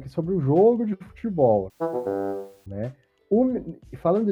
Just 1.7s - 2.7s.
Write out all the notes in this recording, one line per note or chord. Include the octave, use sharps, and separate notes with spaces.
E3
B2
G2